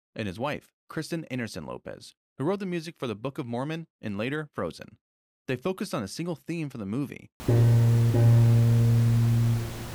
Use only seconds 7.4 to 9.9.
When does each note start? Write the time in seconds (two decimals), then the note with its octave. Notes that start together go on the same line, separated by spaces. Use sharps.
7.48 A#2
8.14 A#2